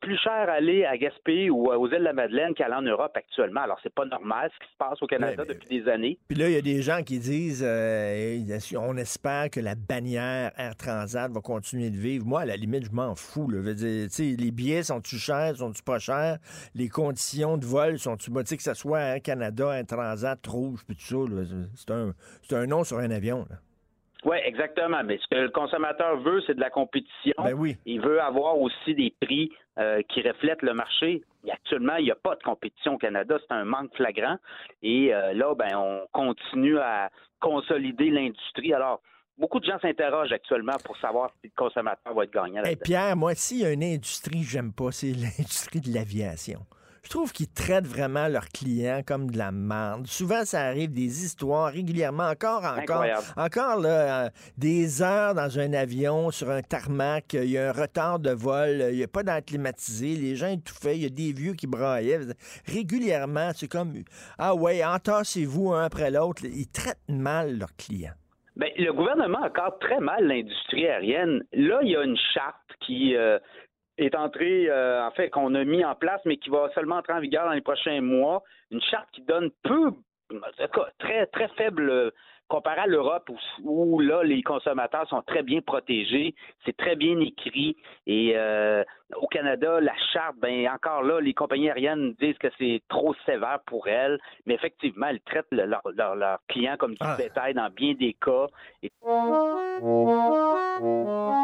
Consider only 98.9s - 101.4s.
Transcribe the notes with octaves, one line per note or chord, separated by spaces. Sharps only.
A#3
D#4
F#4
A#2
A#3
D#4
F#4
A#2
G#3
C#4